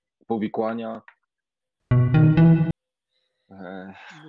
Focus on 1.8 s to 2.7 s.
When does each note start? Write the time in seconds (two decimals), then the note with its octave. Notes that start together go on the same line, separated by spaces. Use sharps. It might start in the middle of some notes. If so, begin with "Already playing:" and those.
1.91 B2
2.14 D#3
2.37 E3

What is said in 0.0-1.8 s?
Powikłania.